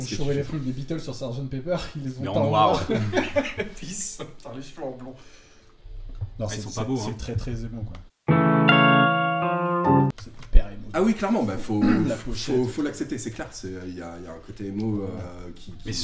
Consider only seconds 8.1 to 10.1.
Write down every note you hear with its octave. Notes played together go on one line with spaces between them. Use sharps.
C#3 E3 A3
C#5 F5
F3
C#3 G3 A5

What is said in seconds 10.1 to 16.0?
C'est hyper émo. Ah oui, clairement, bah, faut, La faut, faut, l'accepter, c'est clair. c'est- Il y a, il y a un côté émo euh, qui, qui- Mais c'est